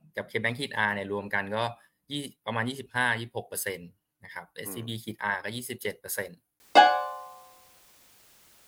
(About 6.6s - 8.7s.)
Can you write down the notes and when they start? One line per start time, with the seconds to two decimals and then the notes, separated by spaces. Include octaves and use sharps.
6.75 C5 D5 F#5 G#5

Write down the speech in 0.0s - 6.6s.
กับ KBANK ขีด R เนี่ยรวมกันก็ ยี่ประมาณ 25 26เปอร์เซ็นต์ นะครับ SCB ขีด R ก็27เปอร์เซ็นต์